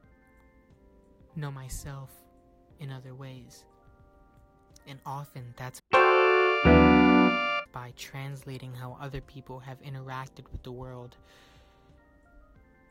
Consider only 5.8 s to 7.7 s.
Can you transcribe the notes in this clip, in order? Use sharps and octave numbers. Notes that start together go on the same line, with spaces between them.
F#4 A4 C5 D5 F5 G5 C#6
D#2 E3 F#3 B3 D4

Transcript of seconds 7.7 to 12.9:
by translating how other people have interacted with the world.